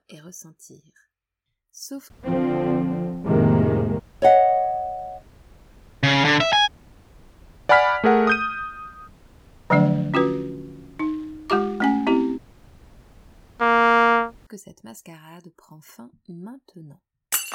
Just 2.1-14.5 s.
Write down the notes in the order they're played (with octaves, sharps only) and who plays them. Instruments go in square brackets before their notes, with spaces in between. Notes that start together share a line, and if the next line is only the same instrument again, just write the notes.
[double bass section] D3 F3 C4
F2 A2 C3 D#3 G#3 A#3
[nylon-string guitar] C#5 D#5 F#5
[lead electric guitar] C#3
D3
E5
G#5
[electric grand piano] D5 F#5 G#5 B5 F6 B6
A3 G#4 A#4 F#5
D#6 G6 D#7
[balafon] D3 F3 F#3 A3 D4 D5
C#4 F4 F#4 B4
D#4
G#3 F4 G4 D6
A3 C#4 G#5
C4 E4 G4
[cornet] A#3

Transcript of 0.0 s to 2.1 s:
et ressentir. Sauf